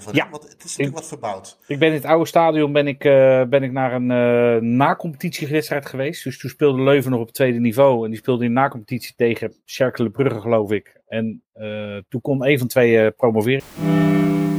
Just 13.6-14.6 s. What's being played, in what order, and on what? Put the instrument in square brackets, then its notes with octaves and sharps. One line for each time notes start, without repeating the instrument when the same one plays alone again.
[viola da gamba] G2 E3